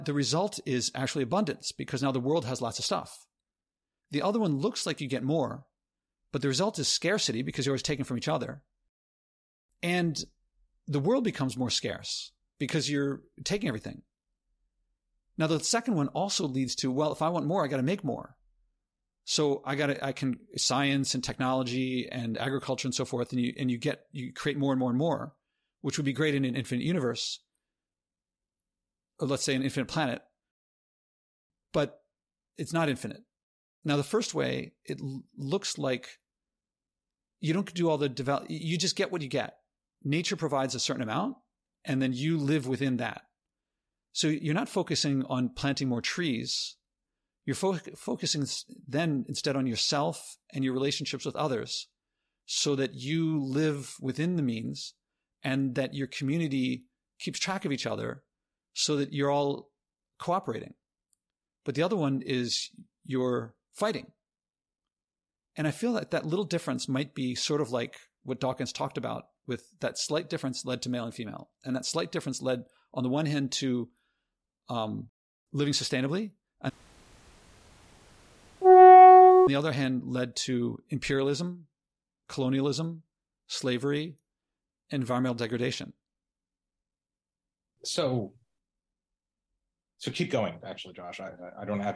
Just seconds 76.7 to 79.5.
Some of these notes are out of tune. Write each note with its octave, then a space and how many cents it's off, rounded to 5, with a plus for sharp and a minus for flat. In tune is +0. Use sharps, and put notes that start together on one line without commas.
F#4 +0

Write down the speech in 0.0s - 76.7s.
the result is actually abundance because now the world has lots of stuff. The other one looks like you get more, but the result is scarcity because you're always taking from each other. And the world becomes more scarce because you're taking everything. Now, the second one also leads to, well, if I want more, I got to make more. So I got I can science and technology and agriculture and so forth. And you, and you get, you create more and more and more, which would be great in an infinite universe. Or let's say an infinite planet, but it's not infinite. Now, the first way, it looks like you don't do all the develop, you just get what you get. Nature provides a certain amount and then you live within that. So you're not focusing on planting more trees you're fo- focusing then instead on yourself and your relationships with others so that you live within the means and that your community keeps track of each other so that you're all cooperating. But the other one is you're fighting. And I feel that that little difference might be sort of like what Dawkins talked about with that slight difference led to male and female. And that slight difference led on the one hand to um, living sustainably on